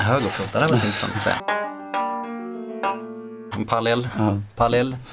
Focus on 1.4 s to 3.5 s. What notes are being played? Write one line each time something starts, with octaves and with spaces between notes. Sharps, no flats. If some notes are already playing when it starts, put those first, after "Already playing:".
Already playing: G3
G#3 G4
D4
G4
G3 A#3
A#3
A#3
F#3
A3
A3
A#2 G3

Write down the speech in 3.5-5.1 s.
En parallell, mm. parallell